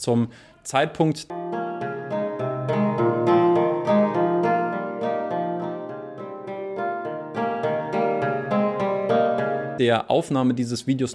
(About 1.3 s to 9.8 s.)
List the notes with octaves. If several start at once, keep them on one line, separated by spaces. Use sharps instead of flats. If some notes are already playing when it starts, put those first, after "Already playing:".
Already playing: F3 D#4 G4
A#3 C#4
C#3
G#3 D#4
C3
D#3 G#3
A#2
F3 C4
D#3
G#3 D#4 G4
F3
A#3 F4
G3
A#3 D#4 G4
F3
C4 D#4 G4
C#3
G3 C4
G3
A#3 F4
D#3
A#3 C#4 G4
D#3
G3 A#3
C#3
G#3 C4
G3
A#3 D#4
C#3